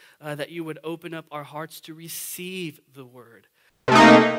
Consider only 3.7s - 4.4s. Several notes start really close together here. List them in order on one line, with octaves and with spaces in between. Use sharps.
C3 A3 D#4 A#3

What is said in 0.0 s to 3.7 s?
uh, that you would open up our hearts to receive the word.